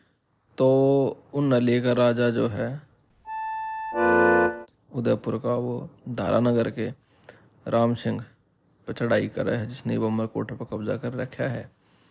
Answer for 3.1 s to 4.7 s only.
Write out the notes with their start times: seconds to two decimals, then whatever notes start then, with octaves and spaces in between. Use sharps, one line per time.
3.27 A5
3.94 F2 A#3 F4 B4 D5 A5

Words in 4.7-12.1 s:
उदयपुर का वो धारानगर के राम सिंह पर चढ़ाई कर है, जिसने वो कोट पर कब्जा कर रखा है।